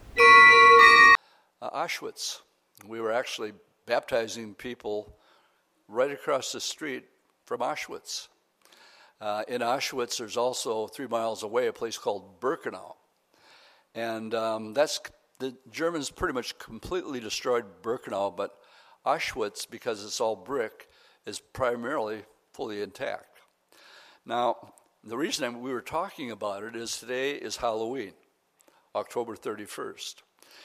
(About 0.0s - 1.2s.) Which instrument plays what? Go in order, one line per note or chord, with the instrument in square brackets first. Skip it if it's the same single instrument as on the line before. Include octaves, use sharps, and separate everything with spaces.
[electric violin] A#4 B6 [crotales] C#6 D7 D#7
[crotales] D6 B6 D#7 [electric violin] A#6